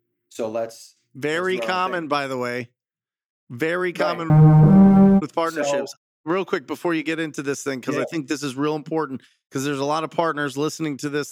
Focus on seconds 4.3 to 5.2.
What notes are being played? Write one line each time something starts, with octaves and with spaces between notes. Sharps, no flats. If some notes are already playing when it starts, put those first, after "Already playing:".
Already playing: D#3
G3